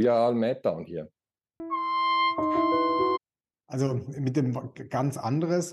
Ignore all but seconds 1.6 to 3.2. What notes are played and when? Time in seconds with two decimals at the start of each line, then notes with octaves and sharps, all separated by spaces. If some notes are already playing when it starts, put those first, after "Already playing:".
Already playing: E4
1.72 C6
2.38 D#4 C6
2.55 E4
2.72 B4
2.88 B4
2.99 F#4